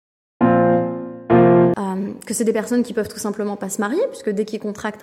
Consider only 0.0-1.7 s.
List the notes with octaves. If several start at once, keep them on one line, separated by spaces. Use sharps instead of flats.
A#2 F3 C4 F4
C3 F3 A#3 F4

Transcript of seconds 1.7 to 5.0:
que c'est des personnes qui peuvent tout simplement pas se marier, puisque dès qu'ils contractent